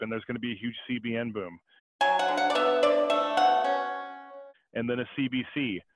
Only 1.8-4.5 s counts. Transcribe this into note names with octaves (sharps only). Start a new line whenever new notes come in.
F#3 G#5
F#5
D3
F#5
D5
B3 E5
D3 D5
A3 E5
B2 F#5
C#4